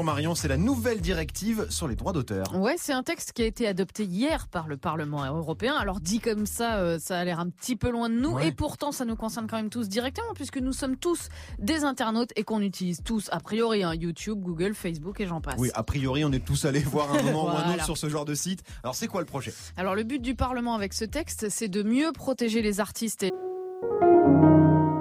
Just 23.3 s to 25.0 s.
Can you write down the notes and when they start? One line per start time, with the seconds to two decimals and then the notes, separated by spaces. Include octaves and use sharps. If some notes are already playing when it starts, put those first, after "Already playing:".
Already playing: F#4
23.82 A#4
23.90 G#4
24.02 F4
24.13 D#4
24.25 F#2 D#3 C#4
24.42 D#4